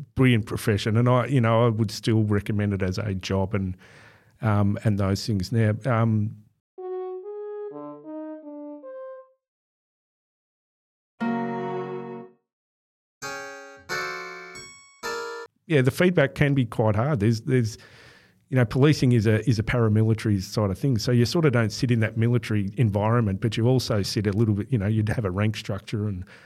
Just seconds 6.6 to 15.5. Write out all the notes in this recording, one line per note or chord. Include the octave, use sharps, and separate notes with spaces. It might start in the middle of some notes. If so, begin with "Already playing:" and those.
F#4
G#4
D3
D#4
D4
C5
C#3 F#3 A#3 F#4
C#4 G#4 G5
F3 F#4 A4 C5 D5
C#6
E4 G#4 A#4 D5 A5